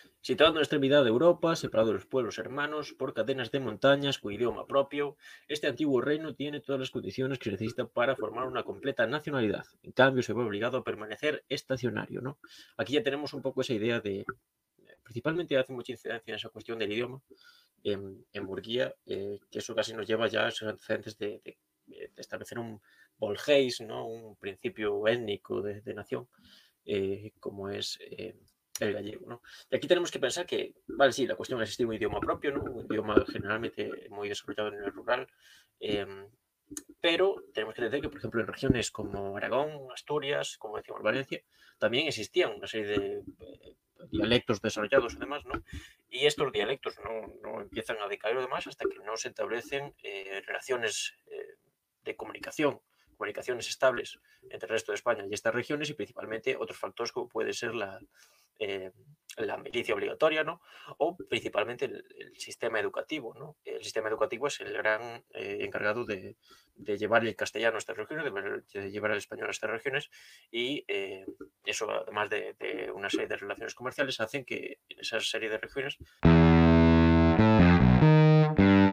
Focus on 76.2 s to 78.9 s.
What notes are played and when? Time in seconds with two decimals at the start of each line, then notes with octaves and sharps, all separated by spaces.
76.25 E2
77.39 A2
77.59 F2
77.80 B1
78.02 D#3
78.58 G2